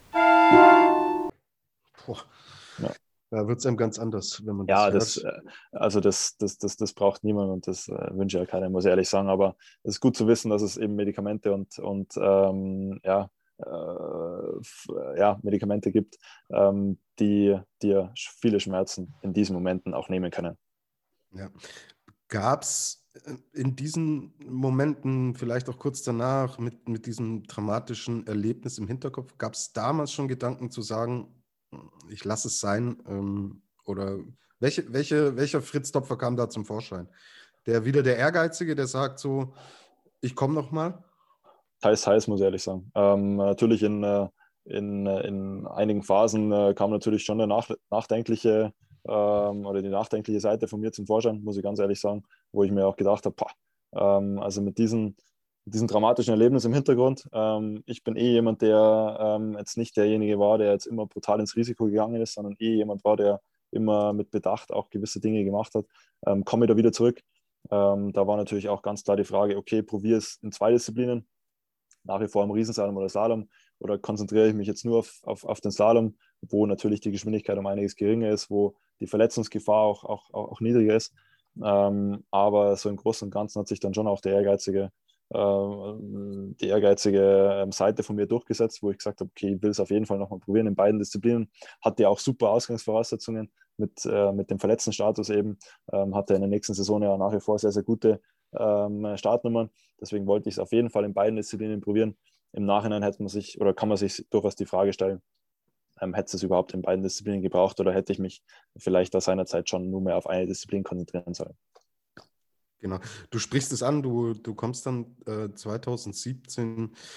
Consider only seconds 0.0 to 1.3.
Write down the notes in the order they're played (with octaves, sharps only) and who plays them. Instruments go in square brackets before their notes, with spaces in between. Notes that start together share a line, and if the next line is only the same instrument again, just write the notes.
[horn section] E4 F5 [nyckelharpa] A5
[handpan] D#4 F4 F#4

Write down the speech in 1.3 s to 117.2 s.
Boah. Ja. Da wird es einem ganz anders, wenn man das Ja, das. Äh, also das, das, das, das braucht niemand und das äh, wünsche ich ja keiner, muss ich ehrlich sagen. Aber es ist gut zu wissen, dass es eben Medikamente und, und ähm, ja, ja, Medikamente gibt, ähm, die dir viele Schmerzen in diesen Momenten auch nehmen können. Ja. Gab es äh, in diesen Momenten, vielleicht auch kurz danach, mit, mit diesem dramatischen Erlebnis im Hinterkopf, gab es damals schon Gedanken zu sagen, ich lasse es sein? Ähm, oder welche, welche, welcher Fritz Topfer kam da zum Vorschein? Der wieder der Ehrgeizige, der sagt so, ich komme noch mal? Teils, teils, muss ich ehrlich sagen. Ähm, natürlich in, äh, in, äh, in einigen Phasen äh, kam natürlich schon der nach, nachdenkliche ähm, oder die nachdenkliche Seite von mir zum Vorschein, muss ich ganz ehrlich sagen, wo ich mir auch gedacht habe, ähm, also mit diesen, diesen dramatischen Erlebnis im Hintergrund. Ähm, ich bin eh jemand, der ähm, jetzt nicht derjenige war, der jetzt immer brutal ins Risiko gegangen ist, sondern eh jemand war, der immer mit Bedacht auch gewisse Dinge gemacht hat. Ähm, komme ich da wieder zurück. Ähm, da war natürlich auch ganz klar die Frage, okay, probiere es in zwei Disziplinen, nach wie vor im Riesenslalom oder Slalom oder konzentriere ich mich jetzt nur auf, auf, auf den Slalom, wo natürlich die Geschwindigkeit um einiges geringer ist, wo die Verletzungsgefahr auch, auch, auch niedriger ist. Ähm, aber so im Großen und Ganzen hat sich dann schon auch der ehrgeizige, äh, die ehrgeizige ähm, Seite von mir durchgesetzt, wo ich gesagt habe, okay, ich will es auf jeden Fall nochmal probieren in beiden Disziplinen. Hatte ja auch super Ausgangsvoraussetzungen mit, äh, mit dem Verletztenstatus eben. Ähm, hatte in der nächsten Saison ja nach wie vor sehr, sehr gute ähm, Startnummern. Deswegen wollte ich es auf jeden Fall in beiden Disziplinen probieren. Im Nachhinein hätte man sich oder kann man sich durchaus die Frage stellen, ähm, hätte es überhaupt in beiden Disziplinen gebraucht oder hätte ich mich vielleicht aus seiner Zeit schon nur mehr auf eine Disziplin konzentrieren sollen? Genau. Du sprichst es an, du, du kommst dann äh, 2017